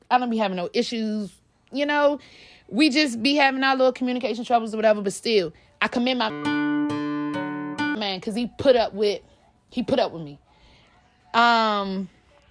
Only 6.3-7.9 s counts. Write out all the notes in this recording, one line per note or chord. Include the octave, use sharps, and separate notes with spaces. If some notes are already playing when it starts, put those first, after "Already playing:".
Already playing: D3
D4
D3
F#3
D4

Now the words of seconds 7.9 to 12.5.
man because he put up with he put up with me. Um